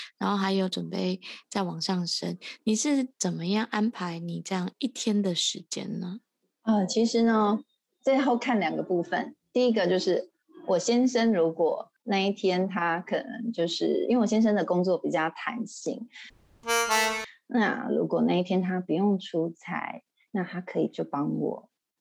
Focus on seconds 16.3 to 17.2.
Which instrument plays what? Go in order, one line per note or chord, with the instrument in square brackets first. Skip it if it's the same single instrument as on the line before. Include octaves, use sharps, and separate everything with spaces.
[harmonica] A#3
A3